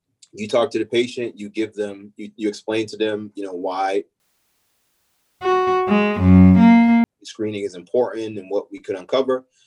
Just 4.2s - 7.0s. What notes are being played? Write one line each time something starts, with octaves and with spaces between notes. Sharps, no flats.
F#4
G#3
F#2
A#3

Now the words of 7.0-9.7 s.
screening is important and what we could uncover.